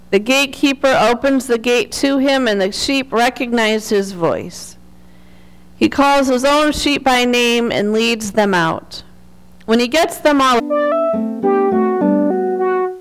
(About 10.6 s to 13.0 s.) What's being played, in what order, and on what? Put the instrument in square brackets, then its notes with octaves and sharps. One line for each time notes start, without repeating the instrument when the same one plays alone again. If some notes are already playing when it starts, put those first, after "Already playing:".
Already playing: [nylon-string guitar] B3 D4
[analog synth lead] D5
E5
[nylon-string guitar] A3 C4
[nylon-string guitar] B3 D4 [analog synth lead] G4
[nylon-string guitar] A3 C4 [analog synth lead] F#4
[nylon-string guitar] G3 B3 [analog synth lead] D4
[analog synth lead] F#4
F#4